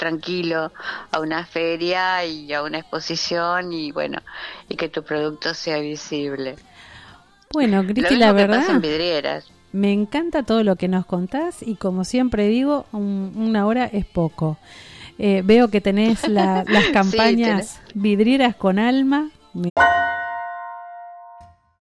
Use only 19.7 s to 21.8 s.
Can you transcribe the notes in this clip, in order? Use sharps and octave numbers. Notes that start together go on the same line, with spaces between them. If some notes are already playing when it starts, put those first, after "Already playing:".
F5 A#5 C6 F#6 A#6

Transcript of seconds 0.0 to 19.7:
tranquilo a una feria y a una exposición y bueno, y que tu producto sea visible. Bueno, Cristi, la que verdad, pasa en vidrieras. me encanta todo lo que nos contás y como siempre digo, un- una hora es poco. Eh, veo que tenés la- las Sí, campañas vidrieras con alma, me